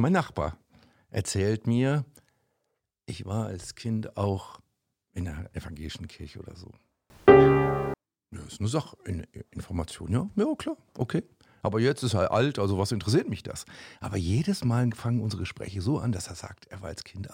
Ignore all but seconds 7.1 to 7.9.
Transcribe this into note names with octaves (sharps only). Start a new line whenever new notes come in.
C#2 G4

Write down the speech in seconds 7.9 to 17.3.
Ja, ist eine Sache, Information, ja, ja, klar, okay. Aber jetzt ist er alt, also was interessiert mich das? Aber jedes Mal fangen unsere Gespräche so an, dass er sagt, er war als Kind